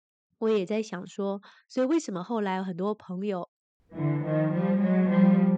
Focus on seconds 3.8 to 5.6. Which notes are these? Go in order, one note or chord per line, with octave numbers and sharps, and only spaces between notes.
D3 E3
D#3 F3
F3 G3
F#3 G#3
F3 G3